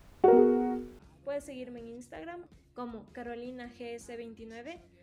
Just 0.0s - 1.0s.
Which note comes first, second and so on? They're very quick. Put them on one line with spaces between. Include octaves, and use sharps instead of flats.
F#4 A#4 B3 G#4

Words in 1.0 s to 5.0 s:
puedes seguirme en Instagram como CarolinaGS29